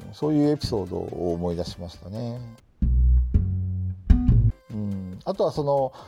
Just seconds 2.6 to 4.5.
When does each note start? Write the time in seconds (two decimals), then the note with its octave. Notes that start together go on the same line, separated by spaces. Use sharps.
2.82 B1
3.34 F#2
4.10 B3
4.28 G#1 A#2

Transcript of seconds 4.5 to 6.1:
うん、あとはその、